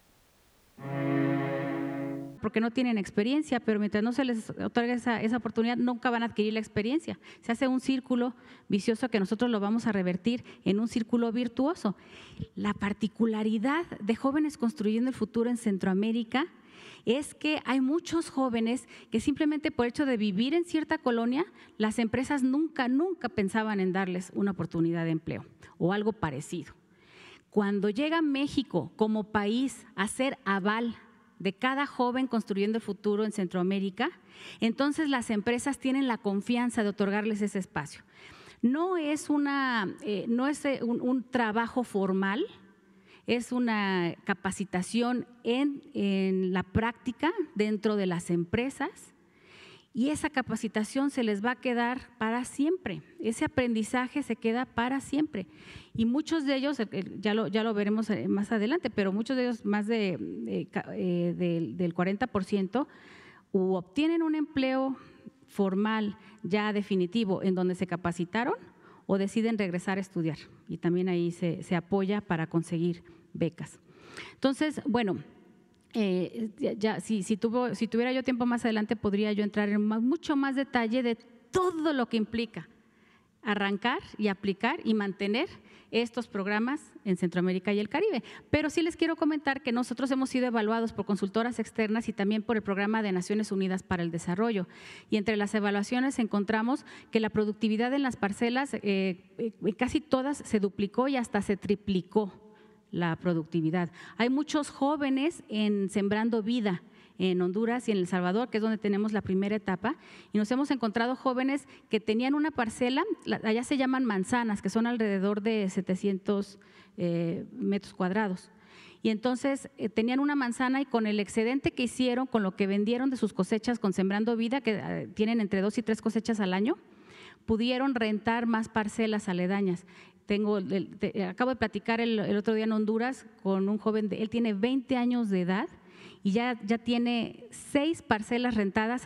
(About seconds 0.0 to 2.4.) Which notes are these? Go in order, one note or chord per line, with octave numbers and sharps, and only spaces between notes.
C#3 E3